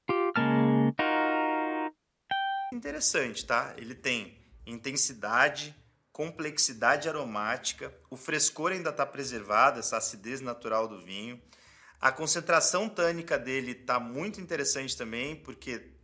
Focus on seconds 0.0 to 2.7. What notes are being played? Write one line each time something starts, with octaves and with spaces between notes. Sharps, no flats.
F4 G4
C#3 G#3 A#3 A5 F6
D#4 F4 F#4 A#4
G5